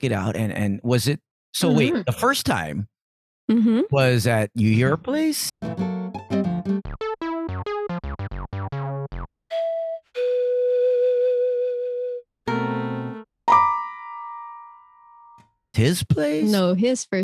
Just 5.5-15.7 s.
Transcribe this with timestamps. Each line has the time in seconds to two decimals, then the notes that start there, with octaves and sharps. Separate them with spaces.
5.62 A#2 C#3 E3 A3
5.77 F#3 A#3 A4
6.14 G#5 A5
6.30 G3 C4 E4 D5 D#5
6.44 D2 F3
6.65 G3 A3
6.85 D1
7.01 A4
7.22 E4
7.49 F#2
7.66 G#4
7.89 F3
8.04 C#2
8.19 G2
8.31 F#1
8.53 G2
8.72 C#3
9.12 F1
9.51 E5
10.15 B4
12.48 B2 A3 C4 A#4
13.48 A#5 B5 D6